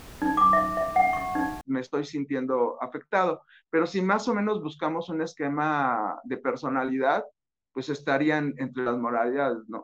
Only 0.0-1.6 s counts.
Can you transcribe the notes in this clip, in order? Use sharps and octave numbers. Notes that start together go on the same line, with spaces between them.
D#4
D6
E5
E5
F#5
C#6
D#4